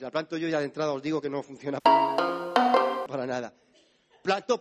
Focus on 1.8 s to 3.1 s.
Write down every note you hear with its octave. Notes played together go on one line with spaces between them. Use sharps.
C#3 E4 A#5
F3
B3
G4 C5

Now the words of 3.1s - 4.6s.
para nada. Plantó,